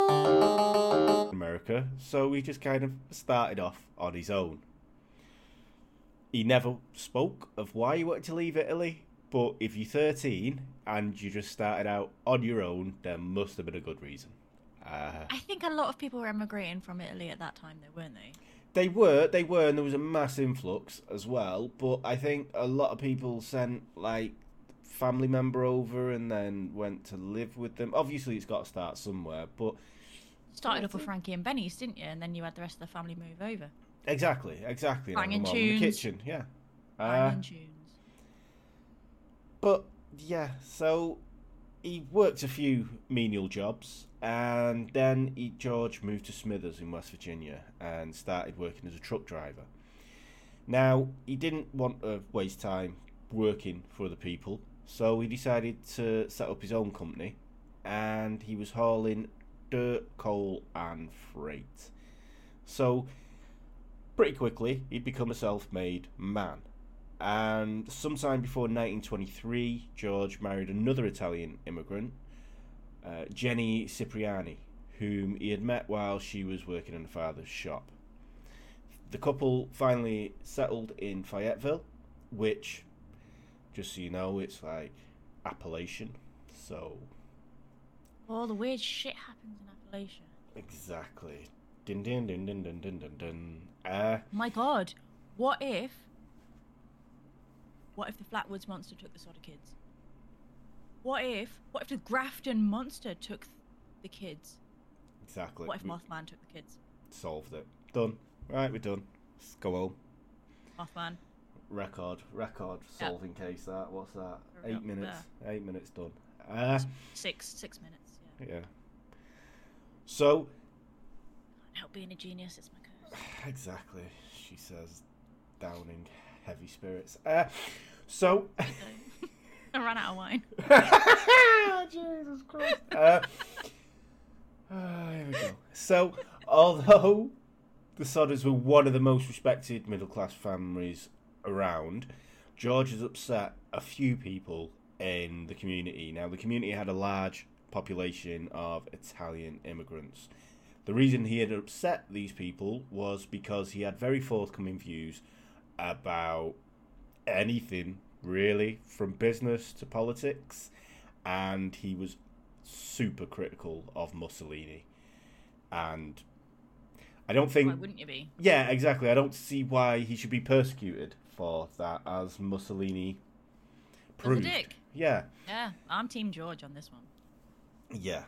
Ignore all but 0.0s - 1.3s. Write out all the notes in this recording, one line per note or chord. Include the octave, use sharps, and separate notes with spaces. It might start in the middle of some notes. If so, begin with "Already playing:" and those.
Already playing: G4
D3
D#2
G#3
G#3
G#3
D#2
G#3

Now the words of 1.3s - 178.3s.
America, so he just kind of started off on his own. He never spoke of why he wanted to leave Italy, but if you're 13 and you just started out on your own, there must have been a good reason. Uh, I think a lot of people were emigrating from Italy at that time, though, weren't they? They were, they were, and there was a mass influx as well. But I think a lot of people sent like family member over and then went to live with them. Obviously, it's got to start somewhere, but Started off with Frankie and Benny's, didn't you? And then you had the rest of the family move over. exactly, exactly. Banging all in the kitchen, yeah. Banging Uh, tunes. but yeah, so he worked a few menial jobs, and then he, George moved to Smithers in West Virginia and started working as a truck driver. Now he didn't want to waste time working for other people, so he decided to set up his own company, and he was hauling dirt, coal, and freight. So pretty quickly he'd become a self-made man. And sometime before 1923, George married another Italian immigrant, uh, Jenny Cipriani, whom he had met while she was working in her father's shop. The couple finally settled in Fayetteville, which, just so you know, it's like Appalachian. So, All the weird shit happens in Appalachia. exactly. Din din din din din din din din. Uh, My god, what if. What if the Flatwoods monster took the Sodder kids? What if. What if the Grafton monster took the kids? exactly. What if We Mothman took the kids? solved it. Done. Right, we're done. Let's go home. Mothman. Record, record solving case. That what's that? Hurry Eight minutes. Eight minutes done. Uh, Six six minutes. Yeah. yeah. So Can't help being a genius. It's my curse. exactly, she says, downing heavy spirits. Uh, so. I ran out of wine. Jesus Christ. Uh, uh, here we go. So, although the Sodders were one of the most respected middle class families around, George has upset a few people in the community. Now, the community had a large population of Italian immigrants. The reason he had upset these people was because he had very forthcoming views about anything, really, from business to politics, and he was super critical of Mussolini. And I don't think. Why wouldn't you be? yeah, exactly. I don't see why he should be persecuted for that, as Mussolini proved. dick. Yeah, Yeah, I'm Team George on this one. yeah.